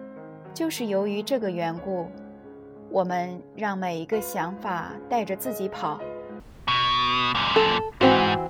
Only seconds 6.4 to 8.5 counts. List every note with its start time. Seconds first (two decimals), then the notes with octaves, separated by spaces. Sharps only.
6.68 B2
7.35 F#2 A#2
7.56 A4
8.01 G#2 E3 C4 F#4